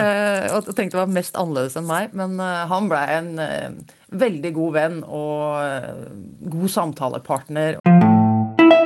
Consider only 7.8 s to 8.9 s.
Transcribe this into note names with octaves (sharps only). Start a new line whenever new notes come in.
F3
A2
E4
E5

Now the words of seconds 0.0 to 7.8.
Og tenkte var mest annerledes enn meg. Men han blei en veldig god venn og god samtalepartner.